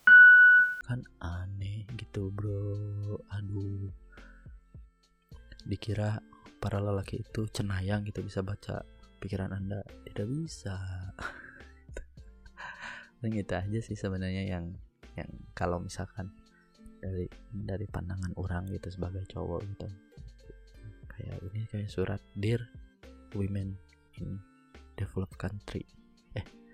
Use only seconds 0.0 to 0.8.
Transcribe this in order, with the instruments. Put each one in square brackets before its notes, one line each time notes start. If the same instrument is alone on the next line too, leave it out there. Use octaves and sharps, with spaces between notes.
[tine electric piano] F#6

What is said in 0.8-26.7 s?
Kan aneh gitu bro. Aduh. Dikira para lelaki itu cenayang gitu bisa baca pikiran anda. Tidak bisa. Dan gitu aja sih sebenarnya yang yang kalau misalkan dari dari pandangan orang gitu sebagai cowok gitu. Kayak ini kayak surat dear women in developed country eh